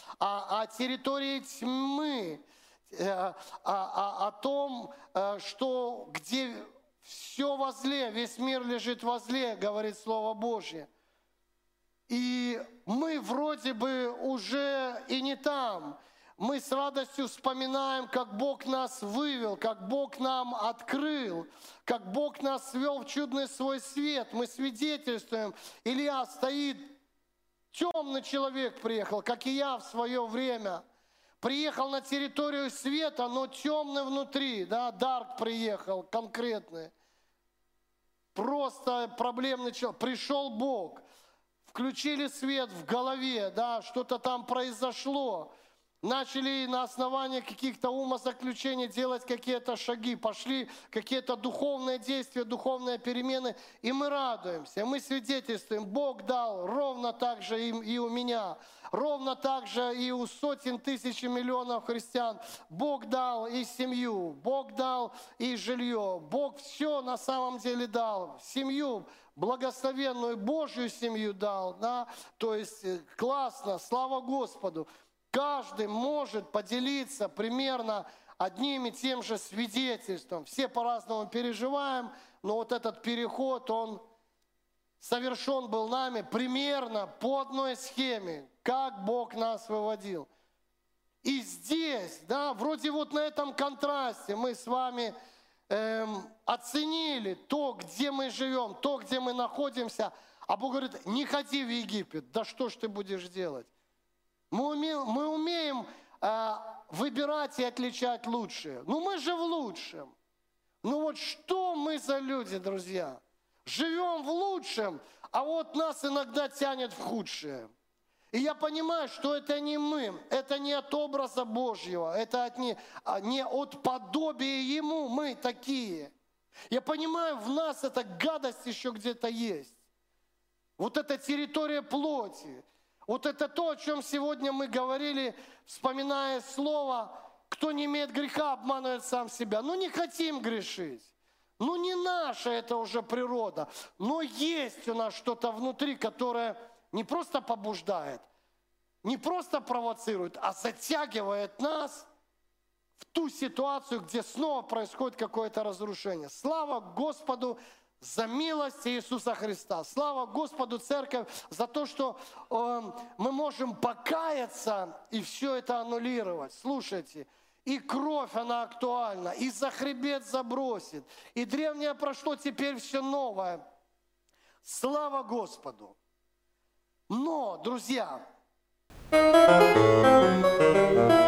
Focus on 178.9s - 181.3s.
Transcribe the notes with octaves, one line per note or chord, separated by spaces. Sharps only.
D#4
E4
F3
G#4
A2
C4
F#3
C#5
D#3
G3
A#2
E4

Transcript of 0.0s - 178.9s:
о, о территории тьмы, о, о, о том, э, что где все возле, весь мир лежит возле, говорит Слово Божье. И мы вроде бы уже и не там. Мы с радостью вспоминаем, как Бог нас вывел, как Бог нам открыл, как Бог нас свел в чудный свой свет. Мы свидетельствуем. Илья стоит, темный человек приехал, как и я в свое время. Приехал на территорию света, но темный внутри, да, Дарк приехал конкретный просто проблемный человек. Пришел Бог, включили свет в голове, да, что-то там произошло начали на основании каких-то умозаключений делать какие-то шаги, пошли какие-то духовные действия, духовные перемены, и мы радуемся, мы свидетельствуем, Бог дал ровно так же им и у меня, ровно так же и у сотен тысяч миллионов христиан. Бог дал и семью, Бог дал и жилье, Бог все на самом деле дал, семью, благословенную Божью семью дал, да? то есть э, классно, слава Господу. Каждый может поделиться примерно одним и тем же свидетельством. Все по-разному переживаем, но вот этот переход, он совершен был нами примерно по одной схеме, как Бог нас выводил. И здесь, да, вроде вот на этом контрасте мы с вами эм, оценили то, где мы живем, то, где мы находимся. А Бог говорит, не ходи в Египет, да что ж ты будешь делать? Мы умеем, мы умеем э, выбирать и отличать лучшее. Ну мы же в лучшем. Ну вот что мы за люди, друзья? Живем в лучшем, а вот нас иногда тянет в худшее. И я понимаю, что это не мы, это не от образа Божьего, это от не, а не от подобия Ему, мы такие. Я понимаю, в нас эта гадость еще где-то есть. Вот эта территория плоти. Вот это то, о чем сегодня мы говорили, вспоминая слово, кто не имеет греха, обманывает сам себя. Ну не хотим грешить. Ну не наша это уже природа. Но есть у нас что-то внутри, которое не просто побуждает, не просто провоцирует, а затягивает нас в ту ситуацию, где снова происходит какое-то разрушение. Слава Господу за милость Иисуса Христа. Слава Господу, Церковь, за то, что э, мы можем покаяться и все это аннулировать. Слушайте, и кровь, она актуальна, и за хребет забросит, и древнее прошло, теперь все новое. Слава Господу! Но, друзья,